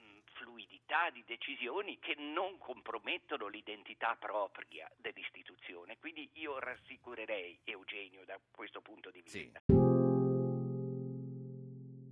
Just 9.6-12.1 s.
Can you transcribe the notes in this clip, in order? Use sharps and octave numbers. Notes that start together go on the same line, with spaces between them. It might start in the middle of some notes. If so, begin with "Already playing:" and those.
C3 F3 A3 C4 G4 G#4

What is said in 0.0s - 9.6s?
fluidità di decisioni che non compromettono l'identità propria dell'istituzione. Quindi io rassicurerei Eugenio da questo punto di vista.